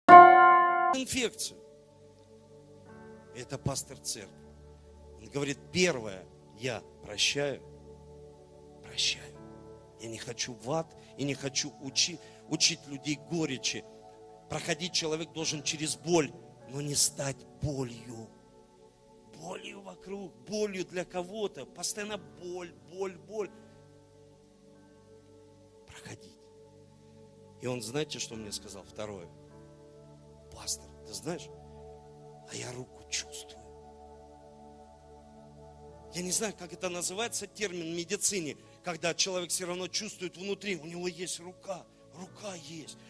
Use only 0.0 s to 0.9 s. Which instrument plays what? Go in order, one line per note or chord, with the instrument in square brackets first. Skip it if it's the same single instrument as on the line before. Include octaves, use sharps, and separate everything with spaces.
[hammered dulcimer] F4 F#5